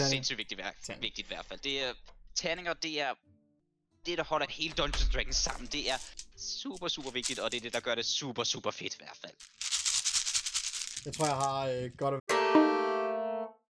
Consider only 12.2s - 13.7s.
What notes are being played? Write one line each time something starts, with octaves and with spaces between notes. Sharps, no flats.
A3 A#3 G4 B6
D#4